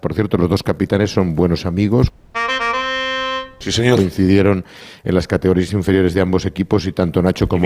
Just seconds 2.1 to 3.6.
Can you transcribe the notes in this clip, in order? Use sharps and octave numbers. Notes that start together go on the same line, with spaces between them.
A#3
C4
A#3
C4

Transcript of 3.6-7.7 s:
Coincidieron en las categorías inferiores de ambos equipos y tanto Nacho como.